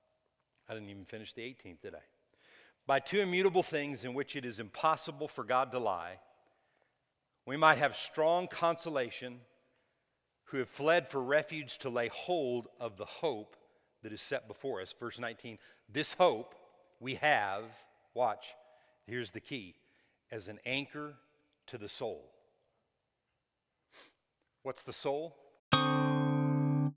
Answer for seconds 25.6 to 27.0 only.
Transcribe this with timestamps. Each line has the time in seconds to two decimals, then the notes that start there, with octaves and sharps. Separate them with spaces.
25.73 D3 C4 C5 C#6 D#6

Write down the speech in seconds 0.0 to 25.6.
I didn't even finish the 18th, did I? By two immutable things in which it is impossible for God to lie, we might have strong consolation who have fled for refuge to lay hold of the hope that is set before us. Verse 19, this hope we have, watch, here's the key, as an anchor to the soul. What's the soul?